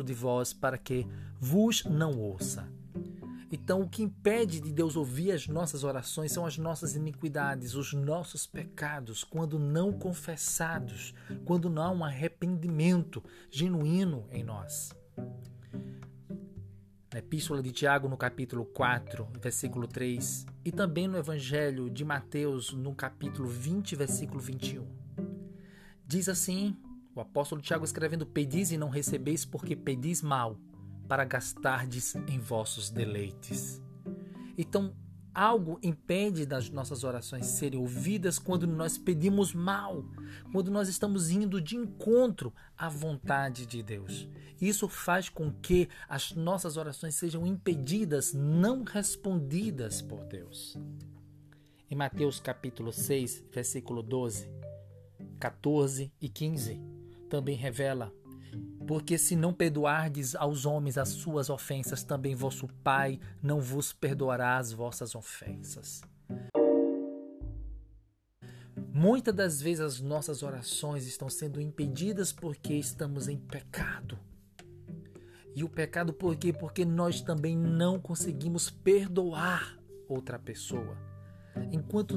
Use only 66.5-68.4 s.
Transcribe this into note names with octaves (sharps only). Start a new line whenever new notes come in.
C#4 D#4 E4 F#4 A#4 D5
G#1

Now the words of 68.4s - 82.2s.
Muitas das vezes as nossas orações estão sendo impedidas porque estamos em pecado. E o pecado por quê? Porque nós também não conseguimos perdoar outra pessoa. Enquanto